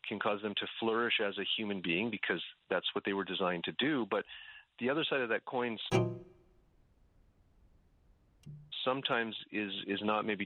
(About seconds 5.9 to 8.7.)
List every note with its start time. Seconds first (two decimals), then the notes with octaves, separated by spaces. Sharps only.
5.92 E3 F#3 C4 D4 D#4 F4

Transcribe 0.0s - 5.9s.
can cause them to flourish as a human being because that's what they were designed to do. But the other side of that coin